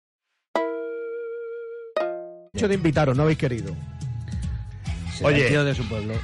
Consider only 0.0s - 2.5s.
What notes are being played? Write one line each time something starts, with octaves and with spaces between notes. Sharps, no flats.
E4 A#4
F3 D#5